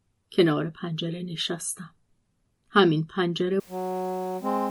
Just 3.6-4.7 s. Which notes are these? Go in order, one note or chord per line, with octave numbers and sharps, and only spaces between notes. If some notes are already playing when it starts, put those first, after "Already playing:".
F#3
G#3 C4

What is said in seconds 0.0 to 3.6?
کنار پنجره نشستم. همین پنجره